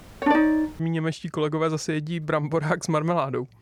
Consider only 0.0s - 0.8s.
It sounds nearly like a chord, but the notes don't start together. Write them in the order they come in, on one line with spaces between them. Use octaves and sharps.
C#5 D4 D5 D#4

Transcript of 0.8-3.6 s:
mý němečtí kolegové zase jedí bramborák s marmeládou.